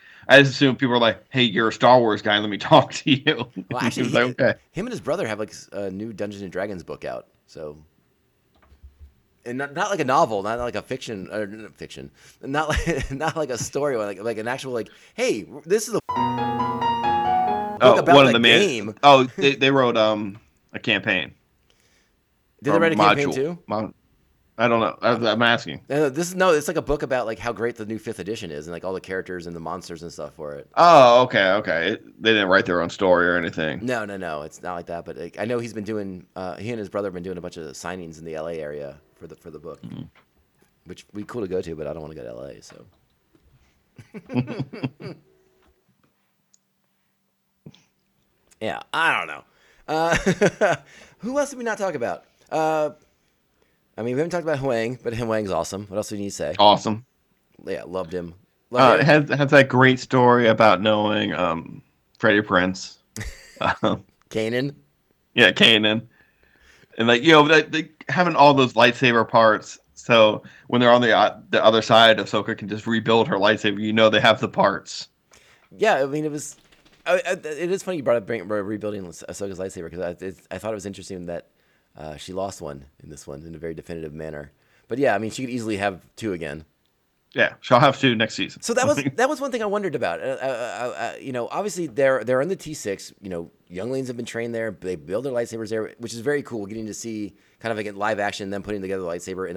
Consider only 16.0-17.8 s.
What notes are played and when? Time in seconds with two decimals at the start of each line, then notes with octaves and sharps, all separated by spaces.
16.09 B5
16.16 B2 A#5
16.38 A#3 G#5
16.59 A#3 B5
16.81 A#3 A#5
17.03 F2 G#5
17.25 A#3 F#5
17.47 G#3 G#5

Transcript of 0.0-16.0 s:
I just assumed people were like, "Hey, you're a Star Wars guy. Let me talk to you." Well, He actually, was he- like, okay. him and his brother have like a new Dungeons and Dragons book out. So, and not, not like a novel, not like a fiction or not fiction, not like not like a story, like like an actual like, hey, this is a